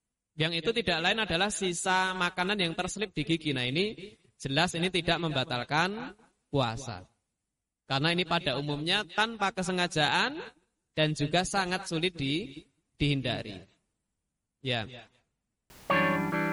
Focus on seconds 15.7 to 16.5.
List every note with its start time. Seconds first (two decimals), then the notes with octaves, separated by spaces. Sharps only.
15.90 F#2 E3 G3 D4 C#5
16.32 E3 G3 D4